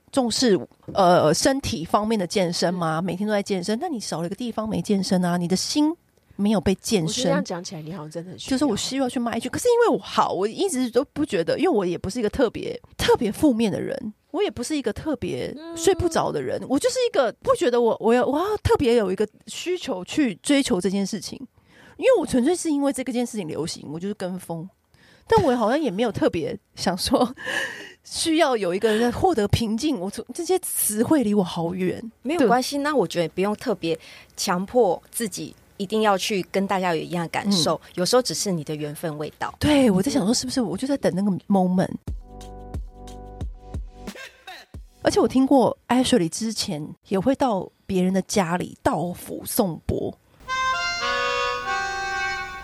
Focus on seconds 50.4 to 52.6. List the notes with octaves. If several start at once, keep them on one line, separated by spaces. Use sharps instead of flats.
C5
F5
B3 C#5
F#4 G4